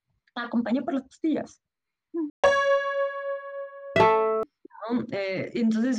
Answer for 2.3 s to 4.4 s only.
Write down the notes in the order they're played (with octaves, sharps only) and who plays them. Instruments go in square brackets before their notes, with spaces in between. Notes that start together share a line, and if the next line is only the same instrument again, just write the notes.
[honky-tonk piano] C#5
[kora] A3 E5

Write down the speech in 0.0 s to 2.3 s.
la acompañé por las pastillas.